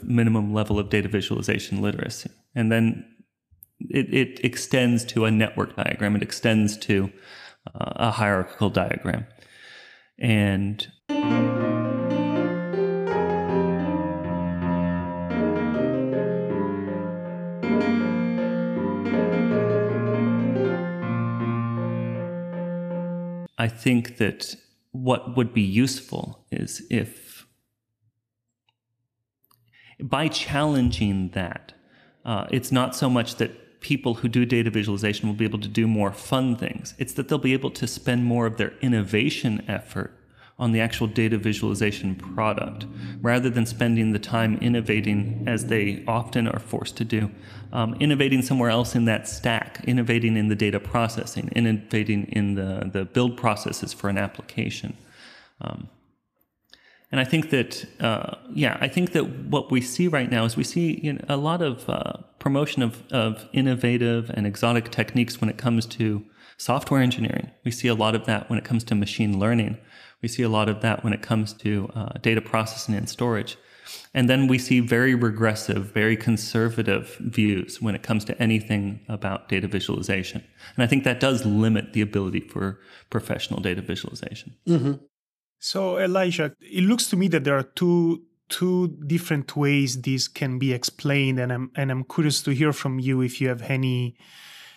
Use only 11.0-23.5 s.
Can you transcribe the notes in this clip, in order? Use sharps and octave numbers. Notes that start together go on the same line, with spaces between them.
D4
A#2
A#3
C4
F4
A#2 D#4
C4
F3
D4
D#4
F3 F4
F3 G4
A#4
F2 G#4
G#4
F2 G4
D4
D#3 C4
F2
F2
F2
A#3
D#3 G#3
A#3
C3 D#4
C4
F3 G#3
G2
F3
F3
G2 A#3
G#3
A#3
F3
F3
G2
A#3
F3 G#3
A#3
A#2 G#3
G#3
A#2 G#3
G#3
A#3
F3
C4
G4
F3 F4
A#2
A#2
F3
F3
F3
F3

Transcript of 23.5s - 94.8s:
I think that what would be useful is if by challenging that, uh, it's not so much that people who do data visualization will be able to do more fun things. It's that they'll be able to spend more of their innovation effort on the actual data visualization product rather than spending the time innovating as they often are forced to do, um, innovating somewhere else in that stack, innovating in the data processing, innovating in the, the build processes for an application. Um, and I think that, uh, yeah, I think that what we see right now is we see you know, a lot of uh, promotion of, of innovative and exotic techniques when it comes to software engineering. We see a lot of that when it comes to machine learning. We see a lot of that when it comes to uh, data processing and storage. And then we see very regressive, very conservative views when it comes to anything about data visualization. And I think that does limit the ability for professional data visualization. Mm-hmm. So, Elijah, it looks to me that there are two two different ways this can be explained, and I'm and I'm curious to hear from you if you have any,